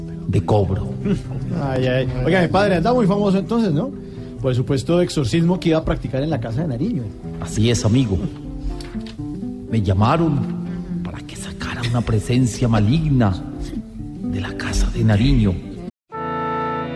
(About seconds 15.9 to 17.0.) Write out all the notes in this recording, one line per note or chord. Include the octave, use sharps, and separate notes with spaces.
E2 C#3 E3 A4